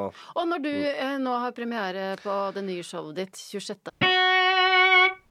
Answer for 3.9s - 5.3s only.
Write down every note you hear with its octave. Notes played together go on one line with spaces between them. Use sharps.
F#4